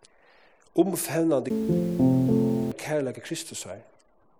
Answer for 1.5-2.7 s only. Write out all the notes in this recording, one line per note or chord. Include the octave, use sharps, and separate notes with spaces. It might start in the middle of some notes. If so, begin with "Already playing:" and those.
Already playing: A3 C#4
F3
C3
A3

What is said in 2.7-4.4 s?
kærleika Kristus her,